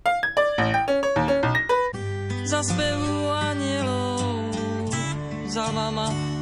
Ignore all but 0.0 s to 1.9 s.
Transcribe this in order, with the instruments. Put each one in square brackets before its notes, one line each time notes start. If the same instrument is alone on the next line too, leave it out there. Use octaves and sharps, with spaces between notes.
[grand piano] F5
G#6
D5
A1
G5
C#4
C#5
D#2
C#4
B1
A#6
B4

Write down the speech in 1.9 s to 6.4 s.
za spevu anielov, za mama,